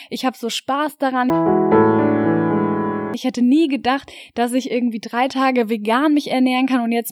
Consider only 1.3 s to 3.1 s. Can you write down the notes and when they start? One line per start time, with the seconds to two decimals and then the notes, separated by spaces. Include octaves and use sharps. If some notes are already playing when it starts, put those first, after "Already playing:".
Already playing: E3 E4
1.46 G#3 F#4
1.71 A2 A4
1.98 D4
2.24 E3
2.50 G#3